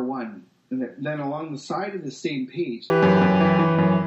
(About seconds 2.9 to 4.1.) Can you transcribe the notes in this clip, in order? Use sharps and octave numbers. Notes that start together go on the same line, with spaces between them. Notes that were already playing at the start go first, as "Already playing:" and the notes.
Already playing: E3 G4 B4
F#2
F#2
E3
E3
F#2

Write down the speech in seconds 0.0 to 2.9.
one. And then- then along the side of the same page,